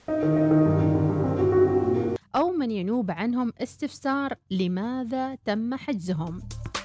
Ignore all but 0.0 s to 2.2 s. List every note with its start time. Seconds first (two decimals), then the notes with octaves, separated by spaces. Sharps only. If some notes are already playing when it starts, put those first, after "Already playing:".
0.08 D#4
0.23 D#3
0.36 D#4
0.51 D#3
0.66 G2
0.80 D3
0.95 D3
1.10 G2
1.24 C4
1.39 F#4
1.52 F#4
1.66 F#4
1.81 A#2
1.96 A#3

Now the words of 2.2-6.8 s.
أو من ينوب عنهم استفسار لماذا تم حجزهم.